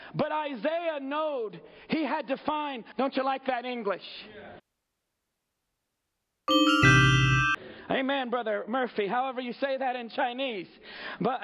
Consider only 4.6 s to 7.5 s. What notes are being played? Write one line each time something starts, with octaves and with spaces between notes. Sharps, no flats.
D4 D#4 C5 D6 G7
E6 F6 F7
A1 C3 G6 B6 D#7 E7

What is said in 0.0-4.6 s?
but Isaiah knowed he had to find, don't you like that English?